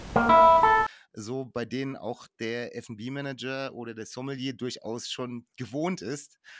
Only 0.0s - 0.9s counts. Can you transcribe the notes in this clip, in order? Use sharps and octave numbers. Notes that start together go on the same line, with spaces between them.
A#3
E4
A4